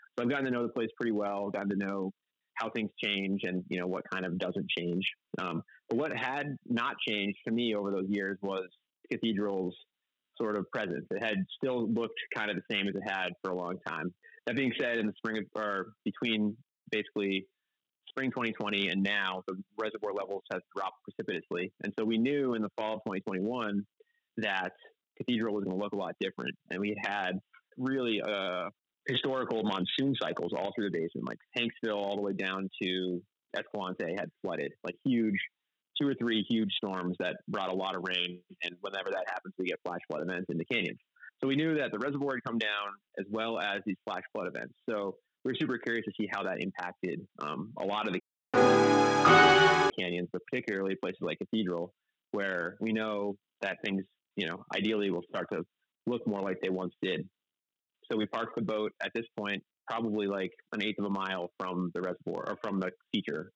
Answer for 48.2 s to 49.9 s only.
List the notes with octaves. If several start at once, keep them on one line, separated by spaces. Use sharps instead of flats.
A2 D3 B3 G4 G#5
E2 F#4 G4 F#5 D6 D#6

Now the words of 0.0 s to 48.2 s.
So I've gotten to know the place pretty well, gotten to know how things change and you know what kind of doesn't change. Um, but what had not changed to me over those years was Cathedral's sort of presence. It had still looked kind of the same as it had for a long time. That being said, in the spring of, or between basically spring 2020 and now, the reservoir levels have dropped precipitously. And so we knew in the fall of 2021 that Cathedral was going to look a lot different. And we had really uh, historical monsoon cycles all through the basin, like Hanksville all the way down to Escalante had flooded, like huge, two or three huge storms that brought a lot of rain. And whenever that happens, we get flash flood events in the canyons. So we knew that the reservoir had come down as well as these flash flood events. So we were super curious to see how that impacted um, a lot of the